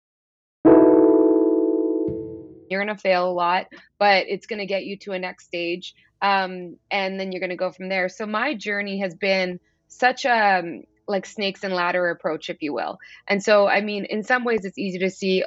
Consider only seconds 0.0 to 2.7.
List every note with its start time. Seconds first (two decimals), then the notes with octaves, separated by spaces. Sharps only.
0.65 D#4 E4 F#4 A4 B4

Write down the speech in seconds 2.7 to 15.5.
you're going to fail a lot but it's going to get you to a next stage um, and then you're going to go from there so my journey has been such a like snakes and ladder approach, if you will. And so, I mean, in some ways, it's easy to see,